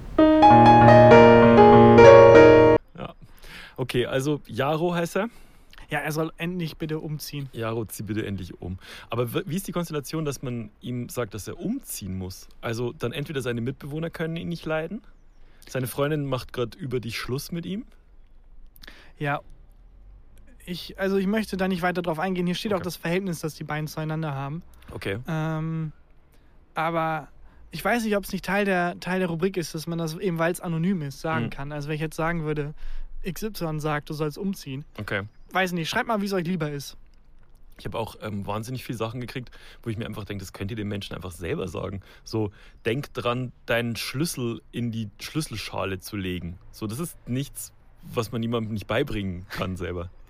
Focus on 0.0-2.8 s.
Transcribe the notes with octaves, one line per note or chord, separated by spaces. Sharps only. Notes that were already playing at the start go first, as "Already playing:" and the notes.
D#4
G#5
A#2
G#5
A#2
D#5
A#2 A#4
A#2
G#4
A#2
A#4
A#2 C#5
D#4 A#4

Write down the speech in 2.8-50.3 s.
Ja. Okay, also Jaro heißt er. Ja, er soll endlich bitte umziehen. Jaro, zieh bitte endlich um. Aber wie ist die Konstellation, dass man ihm sagt, dass er umziehen muss? Also dann entweder seine Mitbewohner können ihn nicht leiden, seine Freundin macht gerade über dich Schluss mit ihm. Ja. Ich, also ich möchte da nicht weiter drauf eingehen. Hier steht Okay. auch das Verhältnis, das die beiden zueinander haben. Okay. Ähm, aber ich weiß nicht, ob es nicht Teil der, Teil der Rubrik ist, dass man das eben, weil es anonym ist, sagen Mhm. kann. Also wenn ich jetzt sagen würde, XY sagt, du sollst umziehen. Okay. Weiß nicht, schreibt mal, wie es euch lieber ist. Ich habe auch ähm, wahnsinnig viele Sachen gekriegt, wo ich mir einfach denke, das könnt ihr den Menschen einfach selber sagen. So, denk dran, deinen Schlüssel in die Schlüsselschale zu legen. So, das ist nichts, was man jemandem nicht beibringen kann selber.